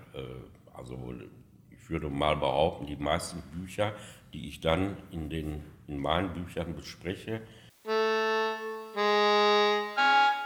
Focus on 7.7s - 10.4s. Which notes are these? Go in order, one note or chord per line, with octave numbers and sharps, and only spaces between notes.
A3
G#3
G#5 F6